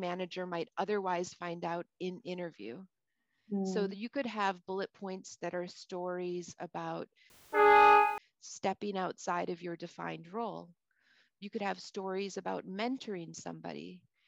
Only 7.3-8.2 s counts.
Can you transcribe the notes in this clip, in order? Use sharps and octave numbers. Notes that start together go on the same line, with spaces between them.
D4 G#4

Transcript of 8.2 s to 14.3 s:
stepping outside of your defined role. You could have stories about mentoring somebody.